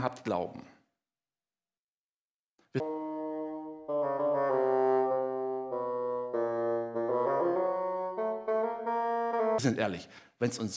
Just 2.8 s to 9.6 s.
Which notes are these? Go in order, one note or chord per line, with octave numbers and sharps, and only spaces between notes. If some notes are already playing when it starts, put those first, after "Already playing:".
Already playing: D#3
D3
C#3
D3
C#3
C3
C3
B2
A#2
A#2
B2
C#3
F3
F#3
A3
A3
A#3
A#3
A#3
A3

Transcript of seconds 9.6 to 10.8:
sind ehrlich, wenn es uns